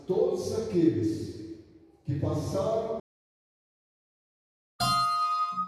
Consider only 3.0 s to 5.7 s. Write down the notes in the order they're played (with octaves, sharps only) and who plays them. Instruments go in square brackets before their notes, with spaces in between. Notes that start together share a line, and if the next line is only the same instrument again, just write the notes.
[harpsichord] F5 C6 [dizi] D#6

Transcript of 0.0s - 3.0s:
todos aqueles que passaram